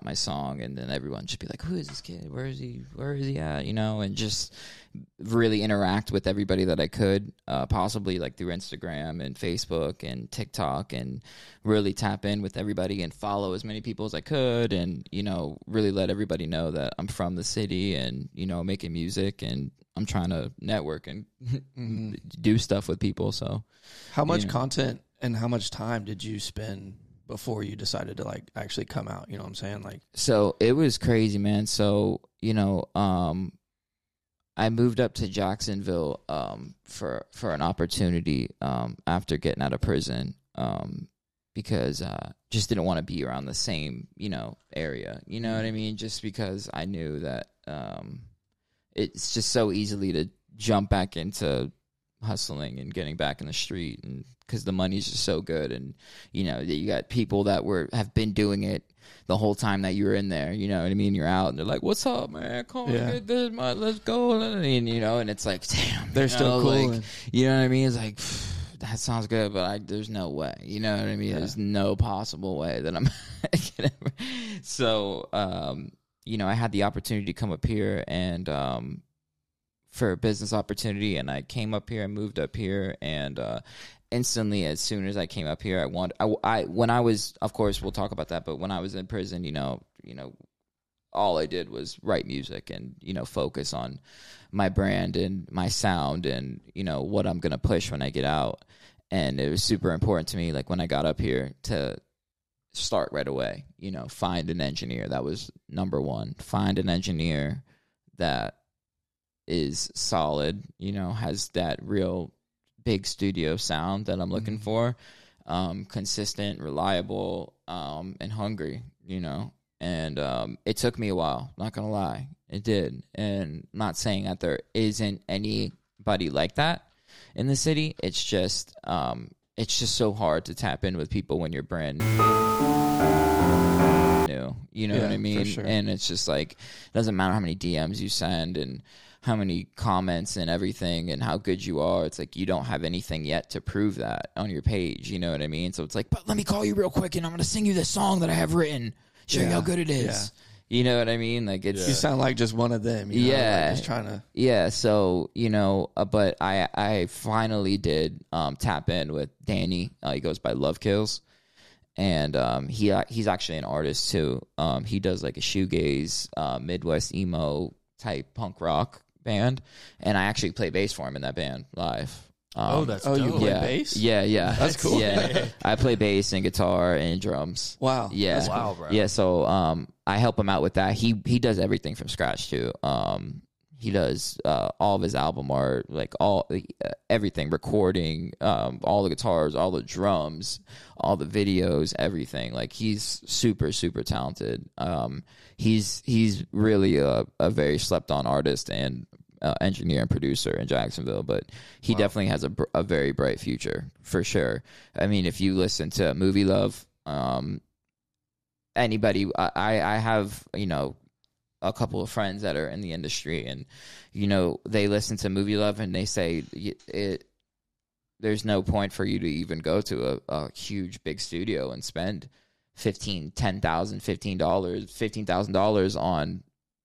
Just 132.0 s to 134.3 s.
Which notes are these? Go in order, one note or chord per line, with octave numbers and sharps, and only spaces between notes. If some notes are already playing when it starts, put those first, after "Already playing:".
Already playing: A2
A3 D#6
D3
D#2
F1
D#2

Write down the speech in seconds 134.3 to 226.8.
new. You know Yeah, what I mean? sure. And it's just like it doesn't matter how many DMs you send and how many comments and everything and how good you are. It's like you don't have anything yet to prove that on your page. You know what I mean? So it's like, but let me call you real quick and I'm gonna sing you this song that I have written. Show you how good it is. You know what I mean? Like it's you sound like just one of them. You know? Yeah. Like just trying to. yeah, so you know, uh, but I I finally did um, tap in with Danny. Uh, he goes by Love Kills, and um, he he's actually an artist too. Um, he does like a shoegaze, uh, Midwest emo type punk rock band, and I actually play bass for him in that band live. Um, oh, that's cool. oh, you play yeah, bass? Yeah, yeah, That's cool. Yeah, I play bass and guitar and drums. Wow. Yeah, That's Wow, bro. yeah. So um, I help him out with that. He he does everything from scratch too. Um, he does uh, all of his album art, like all uh, everything, recording, um, all the guitars, all the drums, all the videos, everything. Like he's super super talented. Um, he's he's really a, a very slept on artist and uh, engineer and producer in Jacksonville, but he definitely has a, br- a very bright future for sure. I mean, if you listen to Movie Luv, um, anybody, I, I have, you know, a couple of friends that are in the industry and, you know, they listen to Movie Luv and they say it, there's no point for you to even go to a, a huge big studio and spend fifteen, ten thousand, fifteen dollars, fifteen thousand dollars on